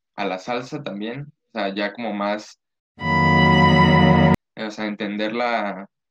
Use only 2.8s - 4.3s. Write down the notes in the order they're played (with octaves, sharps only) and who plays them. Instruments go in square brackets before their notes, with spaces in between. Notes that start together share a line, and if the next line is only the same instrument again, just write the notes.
[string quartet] F2 D#3 F#3 A#3 B5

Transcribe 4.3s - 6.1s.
eh, o sea, entenderla